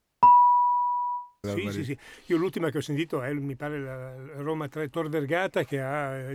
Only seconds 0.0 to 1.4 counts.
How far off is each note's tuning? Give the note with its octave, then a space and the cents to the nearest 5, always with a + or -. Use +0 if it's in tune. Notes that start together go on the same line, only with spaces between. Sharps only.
B5 -20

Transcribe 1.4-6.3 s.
Certo. Sì, sì, sì. Io l'ultima che ho sentito è, mi pare, la Roma 3 Tor Vergata che ha